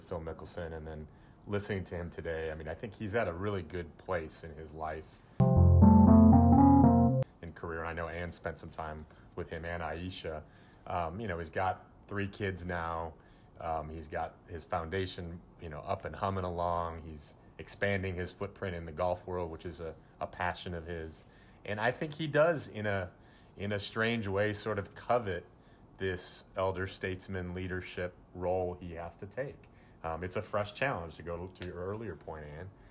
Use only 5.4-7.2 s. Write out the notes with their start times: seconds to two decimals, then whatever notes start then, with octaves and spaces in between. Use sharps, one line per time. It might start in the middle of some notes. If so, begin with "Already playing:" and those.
Already playing: C3 F3 G3
5.56 F2
5.82 C3 G3 A3
6.07 F2 A3 B3
6.32 C3 A#3 C4
6.52 C4
6.57 F2 B3 C#4
6.83 C3 A#3 C4